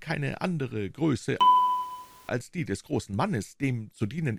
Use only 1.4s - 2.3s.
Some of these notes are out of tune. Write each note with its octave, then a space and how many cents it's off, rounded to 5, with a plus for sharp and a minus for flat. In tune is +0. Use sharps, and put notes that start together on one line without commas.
B5 +20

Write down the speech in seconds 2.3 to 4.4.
als die des großen Mannes, dem zu dienen